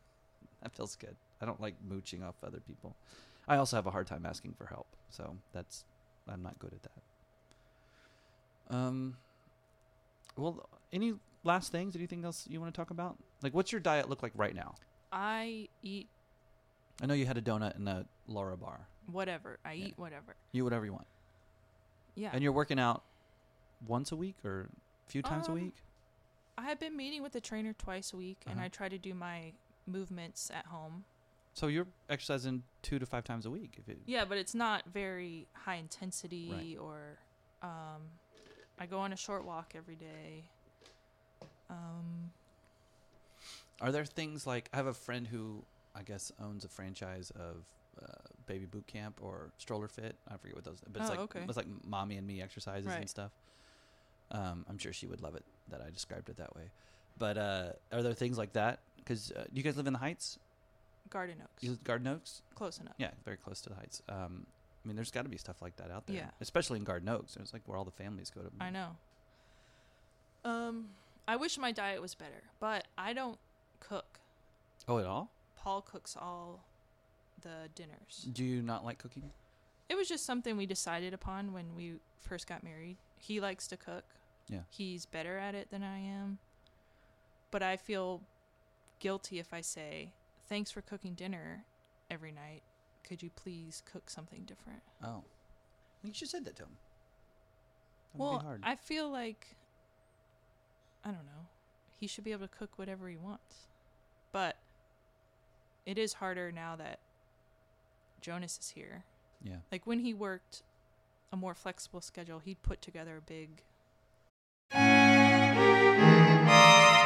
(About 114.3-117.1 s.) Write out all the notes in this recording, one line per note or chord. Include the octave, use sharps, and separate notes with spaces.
A2 C#4 F#5 G#5
G4 A#4
D#3 E3 A3 D4 G#4
D5 F5 A#5 C6 D#6 E6